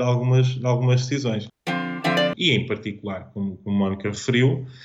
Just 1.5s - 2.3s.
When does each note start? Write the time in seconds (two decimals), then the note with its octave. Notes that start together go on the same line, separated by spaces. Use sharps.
1.67 D3 F3 C4
2.04 D3 F3 C4 E5
2.17 D5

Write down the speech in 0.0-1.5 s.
algumas, de algumas decisões.